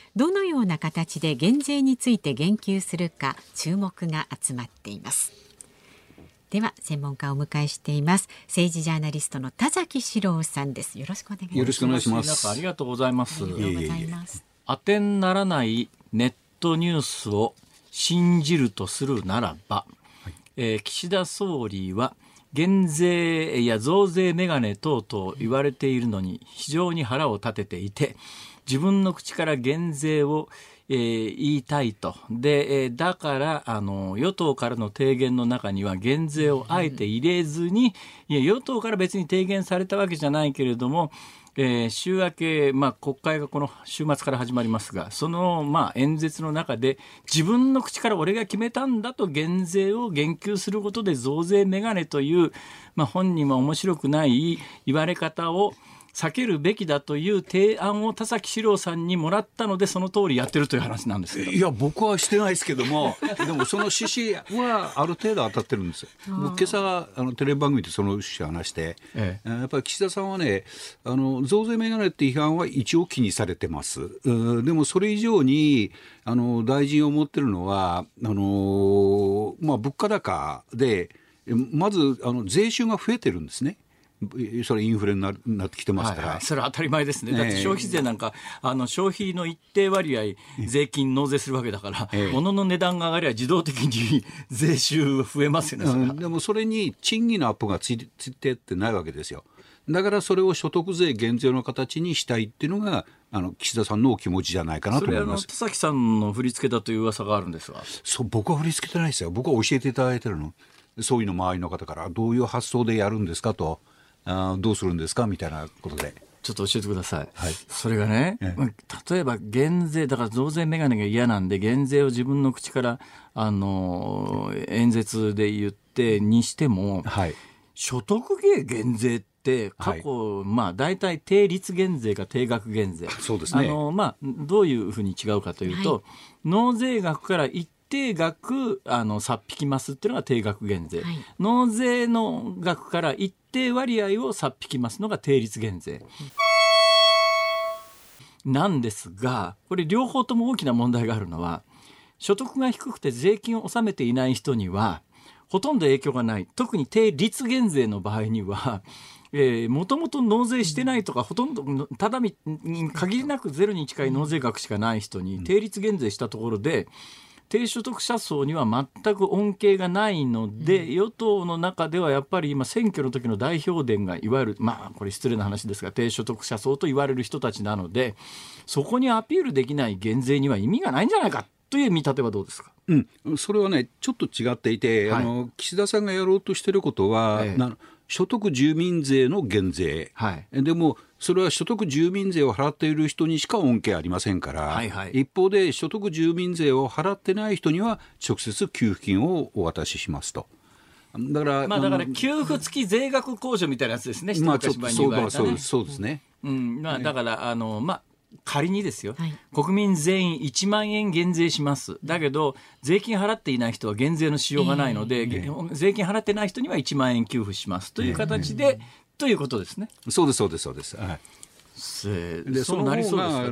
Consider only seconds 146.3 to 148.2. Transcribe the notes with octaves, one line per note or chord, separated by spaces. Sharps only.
E5 C#6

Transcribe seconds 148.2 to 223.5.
なんですが、これ両方とも大きな問題があるのは、所得が低くて税金を納めていない人には、ほとんど影響がない。特に定率減税の場合には、えー、もともと納税してないとか、ほとんど、ただみ、限りなくゼロに近い納税額しかない人に、定率減税したところで、低所得者層には全く恩恵がないので、与党の中ではやっぱり今、選挙の時の代表伝が、いわゆる、まあ、これ失礼な話ですが、低所得者層と言われる人たちなので、そこにアピールできない減税には意味がないんじゃないかという見立てはどうですか？うん、それはね、ちょっと違っていて、はい。あの岸田さんがやろうとしていることは、ええ。な所得住民税の減税、はい。でも、それは所得住民税を払っている人にしか恩恵ありませんから、はいはい。一方で所得住民税を払ってない人には、直接給付金をお渡ししますと。だから、まあ、だから、の給付付き税額控除みたいなやつですね、まあ、ちょっとそうそうですそうですね。うん、まあ、だから、あの、まあ、仮にですよ、はい国民全員1万円減税します。だけど、税金払っていない人は減税のしようがないので、税金払ってない人には1万円給付しますという形で、ということですね。そうです、そうです、そうです。はいせでそうなりそうですか？